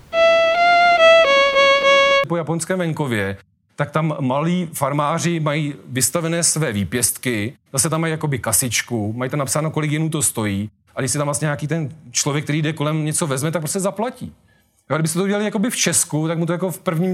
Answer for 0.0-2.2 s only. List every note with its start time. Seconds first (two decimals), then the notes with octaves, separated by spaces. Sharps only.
0.15 E5
0.57 F5
0.99 E5
1.27 C#5
1.56 C#5
1.84 C#5